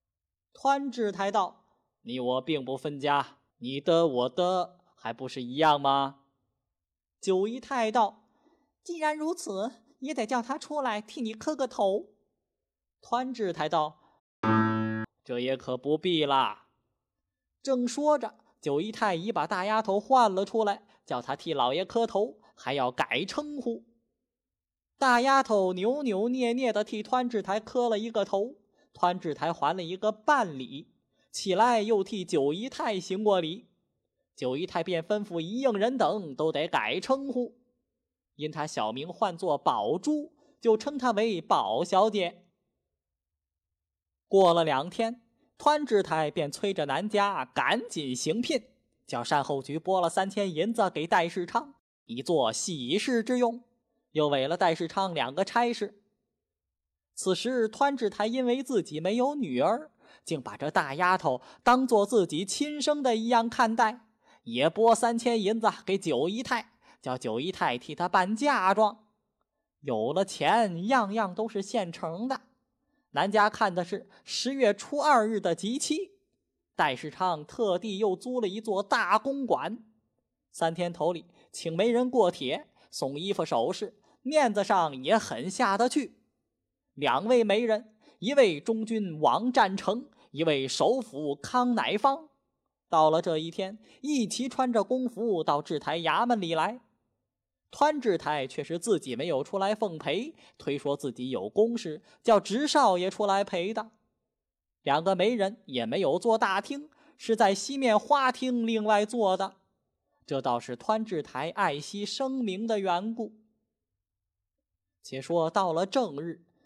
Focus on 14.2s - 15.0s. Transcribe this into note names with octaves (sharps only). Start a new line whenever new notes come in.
A2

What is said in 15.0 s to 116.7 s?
：“这也可不必啦。”正说着，九姨太已把大丫头唤了出来，叫她替老爷磕头，还要改称呼。大丫头扭扭捏捏的替湍志台磕了一个头，湍志台还了一个半礼。起来，又替九姨太行过礼，九姨太便吩咐一应人等都得改称呼，因她小名唤作宝珠，就称她为宝小姐。过了两天，湍志太便催着南家赶紧行聘，叫善后局拨了三千银子给戴世昌，以作喜事之用，又委了戴世昌两个差事。此时，湍志太因为自己没有女儿。竟把这大丫头当做自己亲生的一样看待，也拨三千银子给九姨太，叫九姨太替他办嫁妆。有了钱，样样都是现成的。南家看的是十月初二日的吉期，戴世昌特地又租了一座大公馆，三天头里请媒人过帖，送衣服首饰，面子上也很下得去。两位媒人。一位中军王占成，一位首辅康乃芳，到了这一天，一齐穿着公服到制台衙门里来。湍制台却是自己没有出来奉陪，推说自己有公事，叫直少爷出来陪的。两个媒人也没有坐大厅，是在西面花厅另外坐的。这倒是湍制台爱惜声名的缘故。且说到了正日，